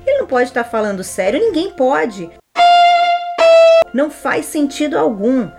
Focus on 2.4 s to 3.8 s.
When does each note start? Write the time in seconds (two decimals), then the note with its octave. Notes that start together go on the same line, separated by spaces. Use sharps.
2.56 F5
3.38 E5